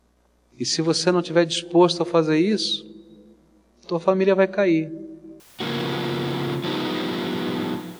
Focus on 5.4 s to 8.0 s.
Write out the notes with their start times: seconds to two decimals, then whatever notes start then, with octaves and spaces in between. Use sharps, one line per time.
5.60 C#3 F3 A#3 B3 F#4
6.64 F3 G3 B3 D#4